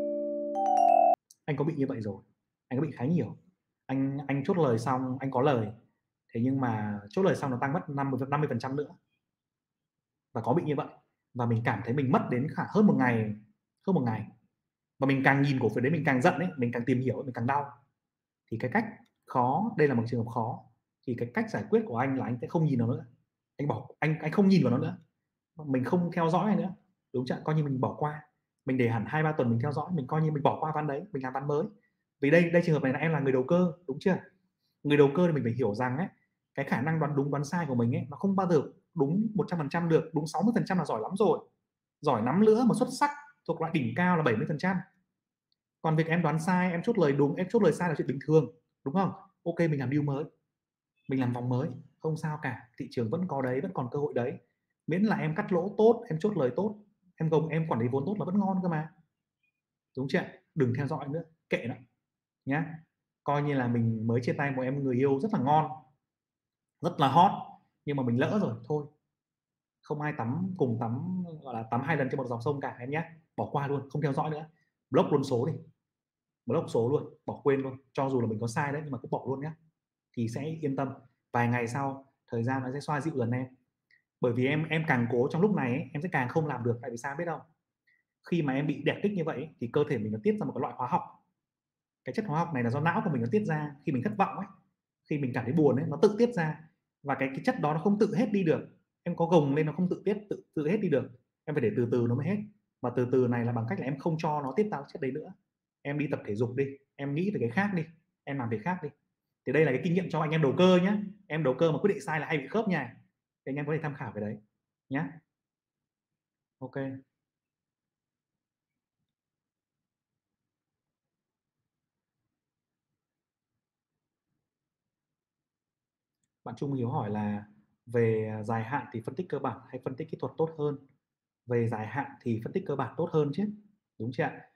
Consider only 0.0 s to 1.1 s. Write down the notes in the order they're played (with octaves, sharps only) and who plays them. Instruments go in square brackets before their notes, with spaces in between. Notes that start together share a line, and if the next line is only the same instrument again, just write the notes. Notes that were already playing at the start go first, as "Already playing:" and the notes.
Already playing: [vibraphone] A3 D4 F4 D5
G5
F#5
F5
E5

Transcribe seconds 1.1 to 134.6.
Anh có bị như vậy rồi. Anh có bị khá nhiều. Anh anh chốt lời xong, anh có lời. Thế nhưng mà chốt lời xong nó tăng mất 50 50 phần trăm nữa. Và có bị như vậy. Và mình cảm thấy mình mất đến khả, hơn một ngày, hơn một ngày. Và mình càng nhìn cổ phiếu đấy mình càng giận ấy, mình càng tìm hiểu mình càng đau. Thì cái cách khó, đây là một trường hợp khó. Thì cái cách giải quyết của anh là anh sẽ không nhìn nó nữa. Anh bỏ, anh anh không nhìn vào nó nữa. Mình không theo dõi nữa. Đúng chưa coi như mình bỏ qua mình để hẳn hai ba tuần mình theo dõi, mình coi như mình bỏ qua ván đấy, mình làm ván mới. Vì đây đây trường hợp này là em là người đầu cơ, đúng chưa? Người đầu cơ thì mình phải hiểu rằng ấy, cái khả năng đoán đúng, đoán sai của mình ấy, nó không bao giờ đúng 100% được, đúng 60% là giỏi lắm rồi. Giỏi nắm nữa mà xuất sắc thuộc loại đỉnh cao là 70% còn việc em đoán sai, em chốt lời đúng, em chốt lời sai là chuyện bình thường, đúng không? Ok, mình làm deal mới, mình làm vòng mới, không sao cả, thị trường vẫn có đấy, vẫn còn cơ hội đấy. Miễn là em cắt lỗ tốt, em chốt lời tốt em gồng em quản lý vốn tốt là vẫn ngon cơ mà. Đúng chưa đừng theo dõi nữa, kệ nó, nhá. Coi như là mình mới chia tay một em người yêu rất là ngon, rất là hot, nhưng mà mình lỡ rồi, thôi. Không ai tắm, cùng tắm, gọi là tắm hai lần trên một dòng sông cả, em nhé bỏ qua luôn, không theo dõi nữa. Block luôn số đi. Block số luôn, bỏ quên luôn. Cho dù là mình có sai đấy, nhưng mà cũng bỏ luôn nhé thì sẽ yên tâm. Vài ngày sau, thời gian nó sẽ xoa dịu dần em bởi vì em em càng cố trong lúc này ấy, em sẽ càng không làm được tại vì sao biết không khi mà em bị đẹp kích như vậy thì cơ thể mình nó tiết ra một cái loại hóa học. Cái chất hóa học này là do não của mình nó tiết ra khi mình thất vọng ấy khi mình cảm thấy buồn ấy nó tự tiết ra. Và cái, cái chất đó nó không tự hết đi được. Em có gồng lên nó không tự tiết tự tự hết đi được. Em phải để từ từ nó mới hết. Và từ từ này là bằng cách là em không cho nó tiết ra chất đấy nữa. Em đi tập thể dục đi. Em nghĩ về cái khác đi. Em làm việc khác đi. Thì đây là cái kinh nghiệm cho anh em đầu cơ nhé em đầu cơ mà quyết định sai là hay bị khớp nha thì anh em có thể tham khảo về đấy nhé ok. Bạn Trung Hiếu hỏi là về dài hạn thì phân tích cơ bản hay phân tích kỹ thuật tốt hơn? Về dài hạn thì phân tích cơ bản tốt hơn chứ đúng chưa ạ?